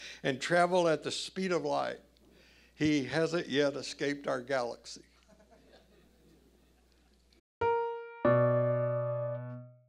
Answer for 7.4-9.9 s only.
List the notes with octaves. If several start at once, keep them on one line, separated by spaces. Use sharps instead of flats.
A#4
B2 D5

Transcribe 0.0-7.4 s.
and traveled at the speed of light, he hasn't yet escaped our galaxy.